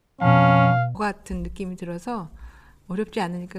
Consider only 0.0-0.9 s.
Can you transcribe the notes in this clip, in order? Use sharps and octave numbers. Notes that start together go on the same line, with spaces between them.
F2 B2 C#4 F5